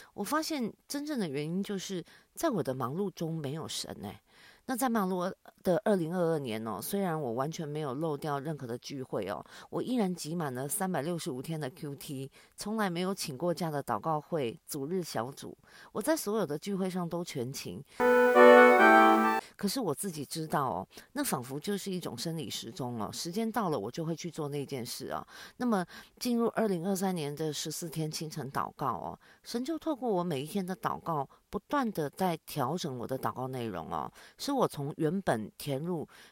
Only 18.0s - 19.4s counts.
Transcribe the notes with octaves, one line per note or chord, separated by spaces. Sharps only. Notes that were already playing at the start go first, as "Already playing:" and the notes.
Already playing: B3 A4 B4
B3 F#4 A4 D5
F#5
A3 E4 G4 G5
G4 A5